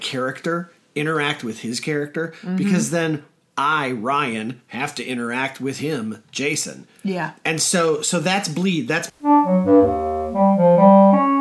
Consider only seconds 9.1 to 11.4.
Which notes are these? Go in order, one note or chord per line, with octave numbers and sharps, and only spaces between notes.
D4
F#3
G2
D#2
G3
F3
G3
C#4